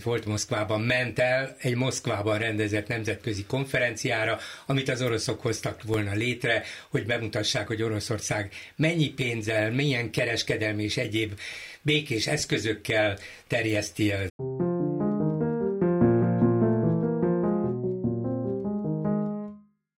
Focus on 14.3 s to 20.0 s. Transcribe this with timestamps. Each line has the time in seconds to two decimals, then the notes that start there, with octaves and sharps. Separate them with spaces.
14.39 C3
14.60 F3
14.80 D3
15.00 G#3
15.20 D#3
15.40 A#3
15.61 G3
15.81 F3
16.01 A#2
16.22 F3
16.42 A#2
16.61 A3
16.83 E3
17.02 A#3
17.22 F3
17.43 G#3
17.64 B2
17.83 F#3
18.04 A#2
18.24 C4
18.44 G3
18.64 G#3
18.84 D#3
19.05 G#3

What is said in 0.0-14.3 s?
volt Moszkvában, ment el egy Moszkvában rendezett nemzetközi konferenciára, amit az oroszok hoztak volna létre, hogy bemutassák, hogy Oroszország mennyi pénzzel, milyen kereskedelmi és egyéb békés eszközökkel terjeszti